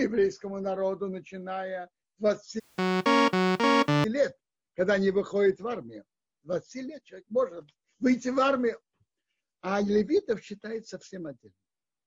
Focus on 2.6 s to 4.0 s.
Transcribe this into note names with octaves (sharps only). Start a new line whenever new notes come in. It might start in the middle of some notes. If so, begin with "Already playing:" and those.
F#3
A#3 C#4
F#3
A#3 C#4
D3